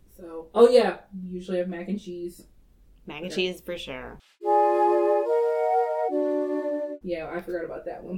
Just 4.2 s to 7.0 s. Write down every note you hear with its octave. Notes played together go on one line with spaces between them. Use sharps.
F4 G#4 D5 G#5
A#4 D#5 F#5
D4 F#4 D5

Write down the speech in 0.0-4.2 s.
So, oh yeah, we usually have mac and cheese. Mac and cheese for sure.